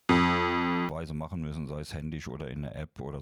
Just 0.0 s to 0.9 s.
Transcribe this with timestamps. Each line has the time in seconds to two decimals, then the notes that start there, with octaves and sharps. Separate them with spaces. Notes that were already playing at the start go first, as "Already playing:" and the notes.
0.09 F2